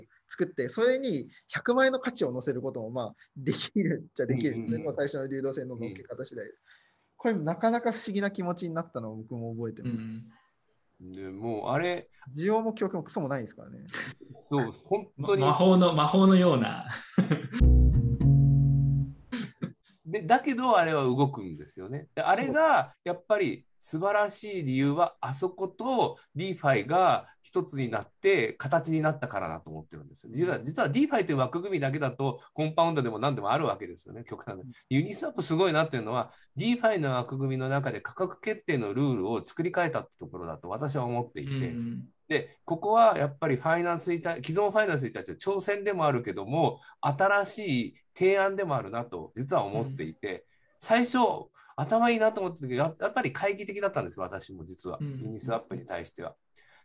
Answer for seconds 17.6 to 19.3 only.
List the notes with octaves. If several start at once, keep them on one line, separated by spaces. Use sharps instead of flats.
B1 D#3
C2 A#2
A#1 C#3